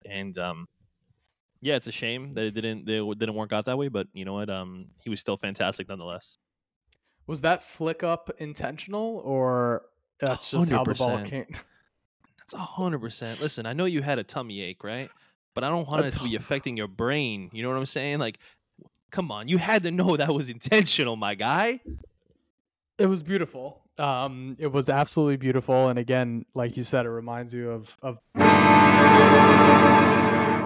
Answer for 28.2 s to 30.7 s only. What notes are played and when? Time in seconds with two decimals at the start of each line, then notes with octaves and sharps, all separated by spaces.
28.37 G2 A#2 D3 D#3 A3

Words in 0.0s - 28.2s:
And um, yeah, it's a shame that it didn't that didn't work out that way. But you know what? Um, he was still fantastic nonetheless. Was that flick up intentional or that's just how the ball came? That's a hundred percent. Listen, I know you had a tummy ache, right? But I don't want it to be affecting your brain. You know what I'm saying? Like, come on, you had to know that was intentional, my guy. It was beautiful. Um, it was absolutely beautiful, and again, like you said, it reminds you of of